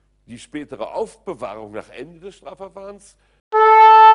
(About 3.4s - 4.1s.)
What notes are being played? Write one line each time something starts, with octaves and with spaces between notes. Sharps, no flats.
A4